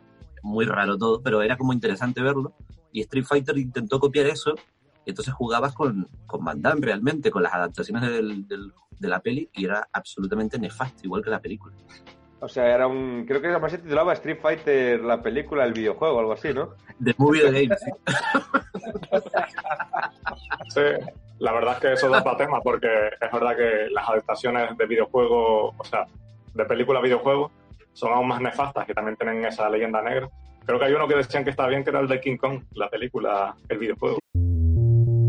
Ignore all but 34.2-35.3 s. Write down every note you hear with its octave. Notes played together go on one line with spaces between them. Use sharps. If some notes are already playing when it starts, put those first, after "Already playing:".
F2
E2
A#2
A#2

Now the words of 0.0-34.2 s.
muy raro todo, pero era como interesante verlo. Y Street Fighter intentó copiar eso, entonces jugabas con, con Van Damme realmente, con las adaptaciones del, de la peli y era absolutamente nefasto, igual que la película. O sea, era un. Creo que además se titulaba Street Fighter, la película, el videojuego, algo así, ¿no? The Movie the Game, sí. la verdad es que eso da para tema, porque es verdad que las adaptaciones de videojuegos, o sea, de película a videojuego, son aún más nefastas, que también tienen esa leyenda negra. Creo que hay uno que decían que está bien, que era el de King Kong, la película, el videojuego.